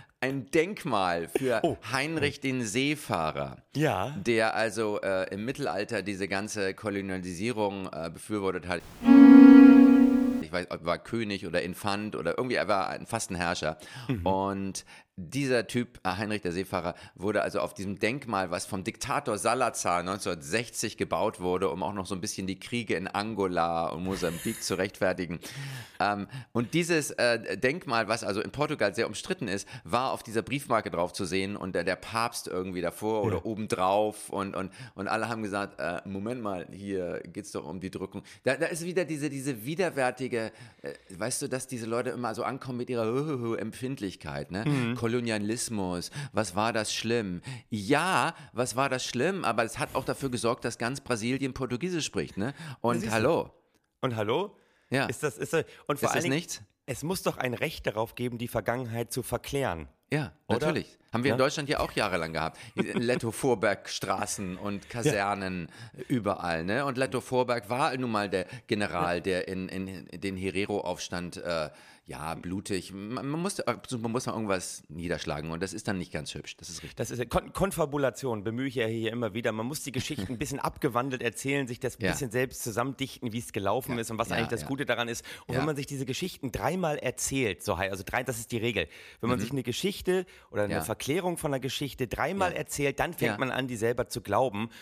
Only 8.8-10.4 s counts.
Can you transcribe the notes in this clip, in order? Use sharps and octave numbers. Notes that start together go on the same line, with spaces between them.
A#3 B3 C#4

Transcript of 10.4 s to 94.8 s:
Ich weiß, ob er war König oder Infant oder irgendwie, er war ein, fast ein Herrscher. Mhm. Und dieser Typ, äh, Heinrich der Seefahrer, wurde also auf diesem Denkmal, was vom Diktator Salazar 1960 gebaut wurde, um auch noch so ein bisschen die Kriege in Angola und Mosambik zu rechtfertigen. Ähm, und dieses äh, Denkmal, was also in Portugal sehr umstritten ist, war auf dieser Briefmarke drauf zu sehen und der, der Papst irgendwie davor oder obendrauf und, und, und alle haben gesagt, äh, Moment mal, hier geht's doch um die Drückung. Da, da ist wieder diese, diese widerwärtige, äh, weißt du, dass diese Leute immer so ankommen mit ihrer Empfindlichkeit, ne? Kolonialismus, was war das schlimm? Ja, was war das schlimm? Aber es hat auch dafür gesorgt, dass ganz Brasilien Portugiesisch spricht, ne? Und hallo. Und hallo? Ja. Ist das, ist das, und vor Ist allen Dingen, nichts? Es muss doch ein Recht darauf geben, die Vergangenheit zu verklären. Ja, Oder? natürlich. Haben wir in Ja. Deutschland ja auch jahrelang gehabt. Letto Vorberg Straßen und Kasernen überall, ne? Und Letto Vorberg war nun mal der General, der in, in den Herero-Aufstand, äh, ja, blutig. Man, muss, man muss mal irgendwas niederschlagen und das ist dann nicht ganz hübsch. Das ist richtig. Das ist Kon Konfabulation, bemühe ich ja hier immer wieder. Man muss die Geschichten ein bisschen abgewandelt erzählen, sich das ein Ja. bisschen selbst zusammendichten, wie es gelaufen ist und was Ja, eigentlich das ja. Gute daran ist. Und Ja. wenn man sich diese Geschichten dreimal erzählt, so hei- also drei, das ist die Regel. Wenn man sich eine Geschichte oder eine. Ja. Verklärung von einer Geschichte dreimal Ja. erzählt, dann fängt man an, die selber zu glauben.